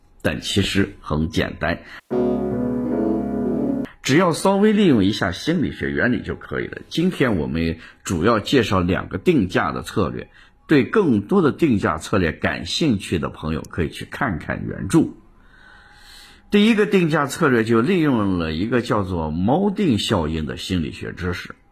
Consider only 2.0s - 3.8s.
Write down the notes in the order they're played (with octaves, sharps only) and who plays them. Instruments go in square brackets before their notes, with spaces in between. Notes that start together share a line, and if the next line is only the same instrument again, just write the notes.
[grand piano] C#2 [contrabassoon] B2
[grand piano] B2 G#3 B3
[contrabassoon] G#2
[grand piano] C#2 [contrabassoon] A2
[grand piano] B2 G#3 B3
[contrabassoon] F#3
E3
D3
C#3